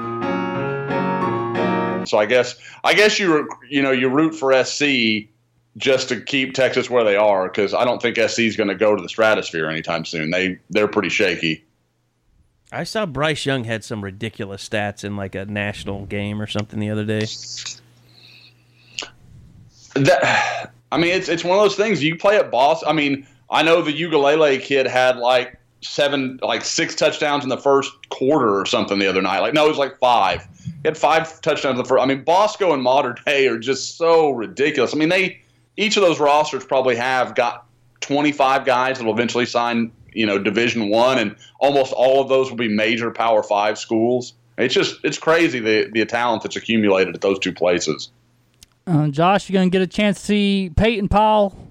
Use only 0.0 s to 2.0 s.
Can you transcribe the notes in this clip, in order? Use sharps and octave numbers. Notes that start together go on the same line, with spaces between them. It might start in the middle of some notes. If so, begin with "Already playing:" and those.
Already playing: A#2 D#6
F#3 C#4
C#3
F#3 A#3 C#4
A#2 C#6
F#3 A#3 D#4
F#3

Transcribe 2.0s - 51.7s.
So I guess I guess you you know you root for SC just to keep Texas where they are because I don't think SC is going to go to the stratosphere anytime soon. They they're pretty shaky. I saw Bryce Young had some ridiculous stats in like a national game or something the other day. That I mean, it's it's one of those things. You play at Boston. I mean, I know the Uiagalelei kid had like seven, like six touchdowns in the first quarter or something the other night. Like no, it was like five. He had five touchdowns in the first. I mean, Bosco and Mater Dei are just so ridiculous. I mean, they each of those rosters probably have got twenty five guys that will eventually sign. You know, Division One, and almost all of those will be major Power Five schools. It's just it's crazy the the talent that's accumulated at those two places. Uh, Josh, you gonna get a chance to see Peyton Powell